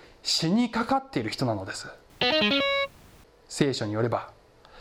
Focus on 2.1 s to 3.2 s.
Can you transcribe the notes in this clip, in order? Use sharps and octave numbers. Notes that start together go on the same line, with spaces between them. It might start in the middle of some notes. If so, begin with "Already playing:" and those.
B3
D#4
G#3
C#4
C#5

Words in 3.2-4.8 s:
聖書によれば。